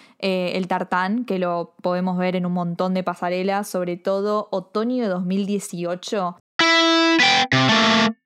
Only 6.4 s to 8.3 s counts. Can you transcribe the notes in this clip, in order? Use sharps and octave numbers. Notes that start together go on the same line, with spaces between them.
E4
B3 G5
C3
A3 A#3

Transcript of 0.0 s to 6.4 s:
Eh, el tartán, que lo podemos ver en un montón de pasarelas, sobre todo otoño de 2018.